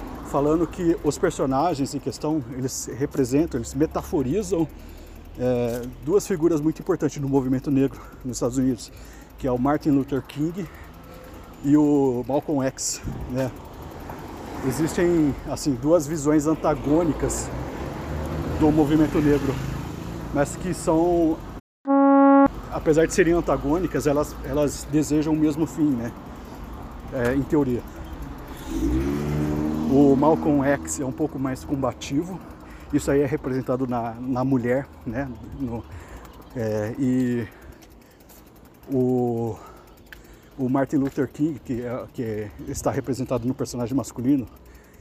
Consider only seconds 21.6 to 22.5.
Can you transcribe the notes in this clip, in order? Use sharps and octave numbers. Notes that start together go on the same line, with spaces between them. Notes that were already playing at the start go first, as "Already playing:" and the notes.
C#4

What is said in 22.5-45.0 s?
apesar de serem antagônicas, elas, elas desejam o mesmo fim, né? É, em teoria. O Malcolm X é um pouco mais combativo, isso aí é representado na, na mulher, né? No, é, e o, o Martin Luther King, que, é, que está representado no personagem masculino,